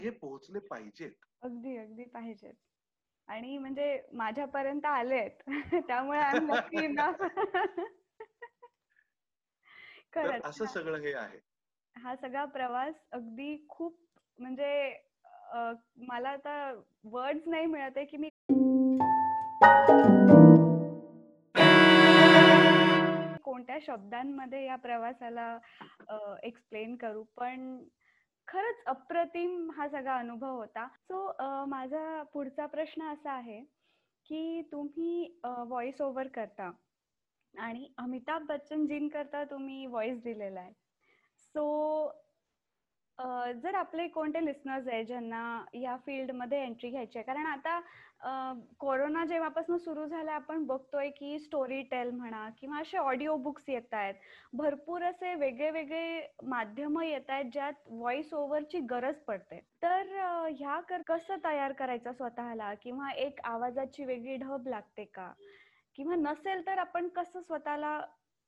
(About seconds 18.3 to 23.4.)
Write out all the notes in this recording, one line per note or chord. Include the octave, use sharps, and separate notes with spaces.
C4
A5
C#5 G#5 A#5 D#6 F#6 A#6
C#4 A4 B4 D#5 G5 G#5
G3 B3
E3 A#3 D4 D#4 B4 D5
D#3 F#3 E4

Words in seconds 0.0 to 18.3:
हे पोहोचले पाहिजेत. अगदी अगदी पाहिजेत. आणि म्हणजे माझ्यापर्यंत आलेत. त्यामुळे असं सगळं हे आहे. हा सगळा प्रवास अगदी खूप म्हणजे मला आता वर्ड्स नाही मिळत आहे की मी